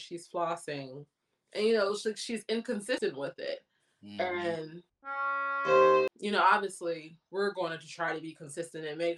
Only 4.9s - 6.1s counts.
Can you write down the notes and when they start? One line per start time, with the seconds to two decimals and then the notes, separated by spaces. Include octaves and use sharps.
5.05 C#4
5.65 D#2 C5